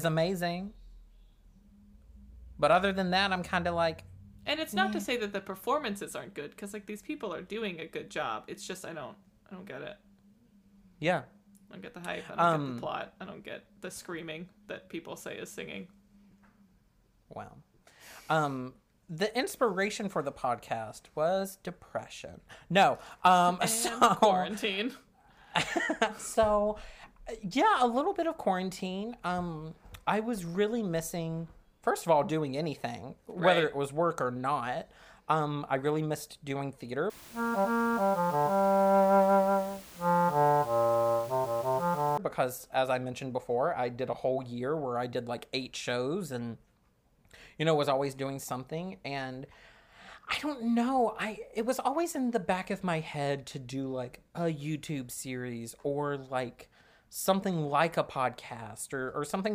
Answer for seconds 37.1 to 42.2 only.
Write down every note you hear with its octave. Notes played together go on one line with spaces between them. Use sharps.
A#3
G3
A#3
G3
F3
D3
G3
F3
D3
A#2
C3
A#2
C3
F3
D3